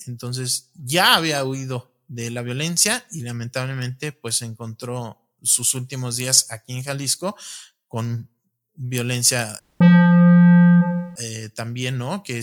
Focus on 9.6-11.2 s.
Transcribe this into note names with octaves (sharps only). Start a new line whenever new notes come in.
F3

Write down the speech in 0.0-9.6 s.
Entonces ya había huido de la violencia y lamentablemente pues encontró sus últimos días aquí en Jalisco con violencia